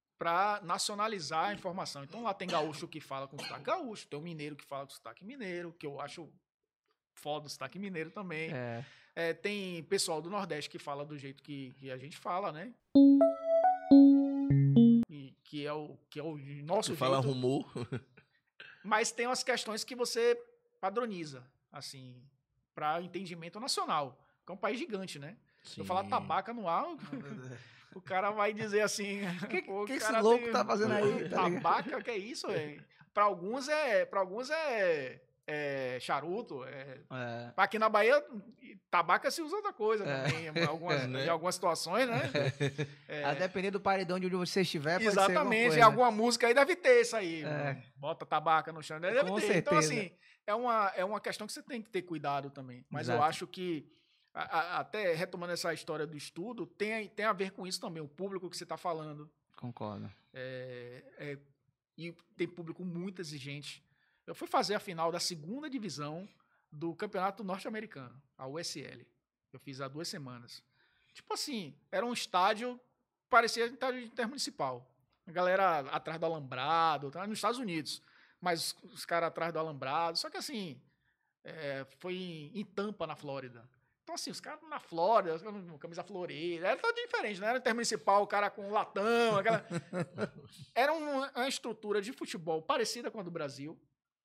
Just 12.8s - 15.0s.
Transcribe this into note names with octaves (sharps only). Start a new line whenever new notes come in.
C#4
E5
F#5
C#4
C#3
A#3